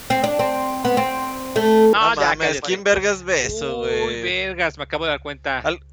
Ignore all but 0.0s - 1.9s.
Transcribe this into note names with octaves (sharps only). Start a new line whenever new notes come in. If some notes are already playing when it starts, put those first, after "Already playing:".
C4
D4
C4
B3
C4
A3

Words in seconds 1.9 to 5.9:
No, no ya, mames, ¿quién vergas ve eso, güey? Uy, vergas, me acabo de dar cuenta.